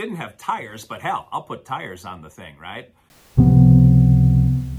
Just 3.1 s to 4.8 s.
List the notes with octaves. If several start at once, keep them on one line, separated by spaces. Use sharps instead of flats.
C#2 C3 F3 B3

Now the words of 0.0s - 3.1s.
didn't have tires, but hell, I'll put tires on the thing, right?